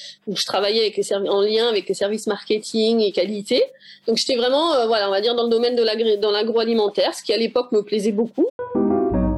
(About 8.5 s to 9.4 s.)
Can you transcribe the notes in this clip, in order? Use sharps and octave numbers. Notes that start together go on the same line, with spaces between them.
B4
G#3 B3 D#4 E4 G4
C4 E4 F#4 G4 F5
A#1 G#2 F#3 B3 D#4 C#5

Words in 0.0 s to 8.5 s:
où je travaillais avec les en lien avec les services marketing et qualité. Donc j'étais vraiment euh, voilà on va dire dans le domaine de l'agroalimentaire, ce qui à l'époque me plaisait beaucoup.